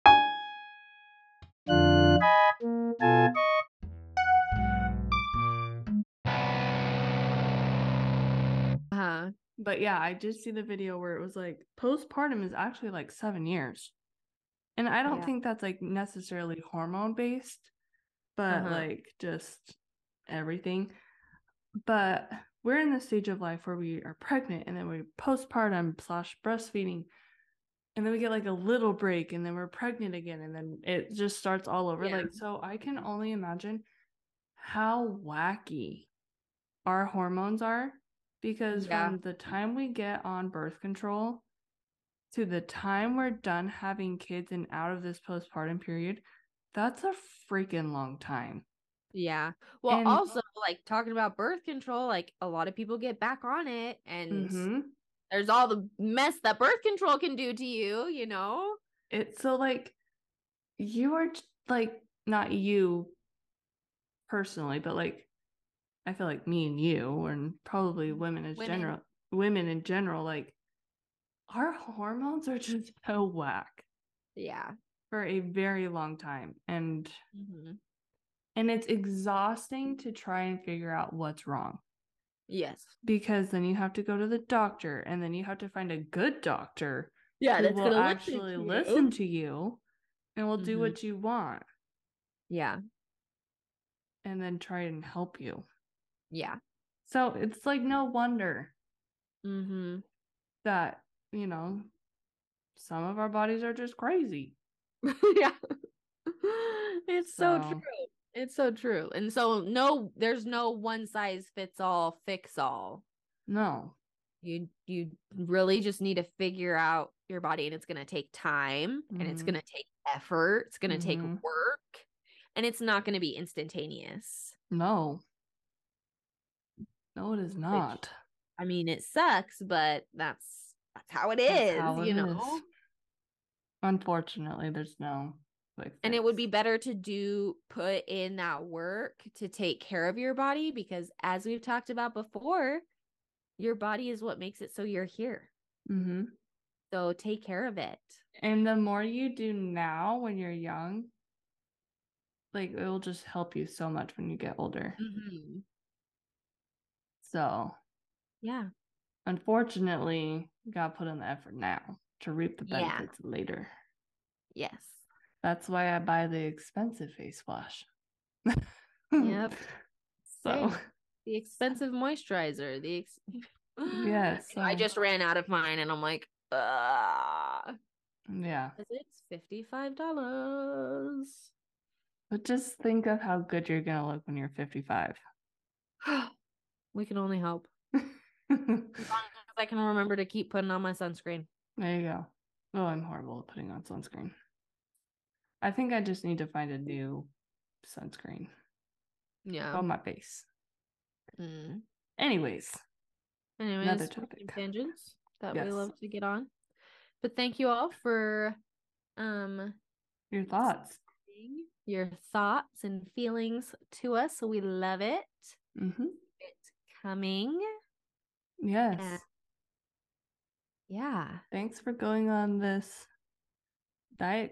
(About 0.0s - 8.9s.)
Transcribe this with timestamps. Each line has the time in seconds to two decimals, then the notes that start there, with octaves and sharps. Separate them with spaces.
0.06 G#5
1.69 F2 D3 D4 F4 F#6
2.21 D#5 G#5 B5
2.62 A#3
3.01 B2 F4 A4 G#5 A5
3.35 D#5 C#6
3.83 E2
4.17 F#5
4.52 B1 G#2
5.12 D6
5.34 A#2
5.87 G#3
6.26 C2 B3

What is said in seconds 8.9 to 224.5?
huh. But yeah, I did see the video where it was like postpartum is actually like seven years. And I don't Yeah. think that's like necessarily hormone based, but Uh-huh. like just everything. But we're in the stage of life where we are pregnant and then we postpartum slash breastfeeding. And then we get like a little break and then we're pregnant again. And then it just starts all over. Yeah. Like, so I can only imagine how wacky our hormones are because Yeah. from the time we get on birth control to the time we're done having kids and out of this postpartum period, that's a freaking long time. Yeah. Well, And- also like talking about birth control, like a lot of people get back on it and Mhm. There's all the mess that birth control can do to you, you know? It's so like you are like not you personally, but like I feel like me and you and probably women as Women. general women in general, like our hormones are just so whack Yeah. for a very long time. And hmm and it's exhausting to try and figure out what's wrong Yes. because then you have to go to the doctor and then you have to find a good doctor Yeah, who that's will actually listen to you. listen to you and will do Mhm. what you want Yeah. and then try and help you. Yeah. So it's like no wonder Mm-hmm. that, you know, some of our bodies are just crazy. yeah. It's so So- true. It's so true. And so no there's no one size fits all fix all. No. You you really just need to figure out your body and it's going to take time and it's Mhm. going to take effort. It's going to Mhm. take work and it's not going to be instantaneous. No. No, it is not. I mean, it sucks, but that's that's how it is, how it you know. Unfortunately, there's no quick And it would be better to do put in that work to take care of your body because as we've talked about before, your body is what makes it so you're here. hmm So take care of it. And the more you do now when you're young, like it will just help you so much when you get older. Mm-hmm. So, Yeah. unfortunately, you gotta put in the effort now to reap the Yeah. benefits later. Yes. That's why I buy the expensive face wash. Yep. So, Same. The expensive moisturizer. The ex- Yes, I just ran out of mine and I'm like, uh yeah. it's $55. But just think of how good you're gonna look when you're 55. we can only hope. As long as I can remember to keep putting on my sunscreen. There you go. Oh, I'm horrible at putting on sunscreen. I think I just need to find a new sunscreen Yeah. on my face. Mm. Anyways, Anyways, topic. tangents that we love to get on. But thank you all for um your thoughts. your thoughts and feelings to us. We love it. Mm-hmm. It's coming. Yes. Yeah. Yeah. Thanks for going on this diet